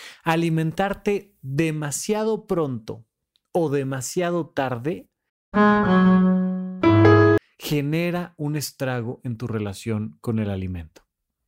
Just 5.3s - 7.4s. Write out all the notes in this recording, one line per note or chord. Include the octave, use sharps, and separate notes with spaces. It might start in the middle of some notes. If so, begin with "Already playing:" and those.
G#3
F#3
G#2 E4
G#4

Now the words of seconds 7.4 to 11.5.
genera un estrago en tu relación con el alimento.